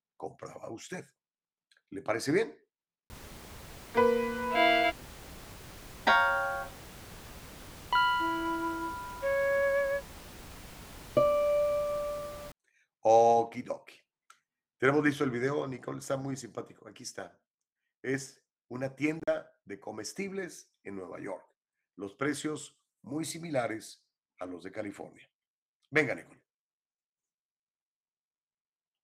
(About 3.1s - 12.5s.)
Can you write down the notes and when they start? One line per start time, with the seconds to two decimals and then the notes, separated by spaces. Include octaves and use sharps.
3.94 A#3 B4
4.52 E4 F5
6.07 C#5 F5 G5 A#5
7.93 B5 F6
8.19 E4
9.22 C#5
11.17 D5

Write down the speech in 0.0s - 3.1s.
compraba usted. ¿Le parece bien?